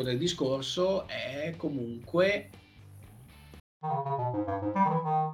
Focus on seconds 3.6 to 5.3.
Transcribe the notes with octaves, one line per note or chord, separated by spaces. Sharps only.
D#3
C#3
C#3
B2
G#2
G2
G#2
G3
D#3
E3
D#3